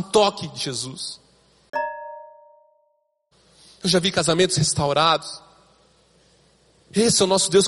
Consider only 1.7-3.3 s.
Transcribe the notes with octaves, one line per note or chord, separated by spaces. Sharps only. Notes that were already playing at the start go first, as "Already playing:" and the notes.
D5 D#5 A#5